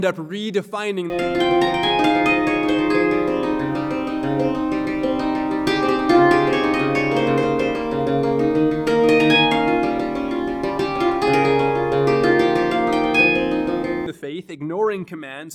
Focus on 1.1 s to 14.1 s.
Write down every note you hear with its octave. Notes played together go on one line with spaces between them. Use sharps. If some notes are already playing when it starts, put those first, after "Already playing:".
Already playing: F3 D#5
C4 F5
F4
G5
F3
A#5
F3
G5
G#3 G#5
D#4
F5
F3
D#5
F3
G#3 C#5
D#4
C5
F3
F3 G#4
G3
C4
D#4
C#3
G3
C4
D#4
C#3
C4
D#4
G3
G3
C4
D#4
G3
G3
G#3 G4
C4
G4
D#4
F4
C#3
G#3 G4
C4
C#5
D#4
D#5
C#3
G3 C#5
A#3
C5
C#3
C5
C#3
G3 C5
A#3
C#3
C#3
A#3
D#4
D#3
D#3
A#3 A#4
D#4
D#5
D#3 A#5
G#5
D#3
C#4 F5
F4
G3
G3
C#4
F4
G3
G3
G3 G4
C#4
F4
F4
G#4
C#3
A#4
G3 G#4
C#4
F4
C#3
A#3 G4
D#4 F4
F3 G4
F3 G4
A#3 F5
D#4
G5
F3
F3 G#5
C4
D#4
F3
F3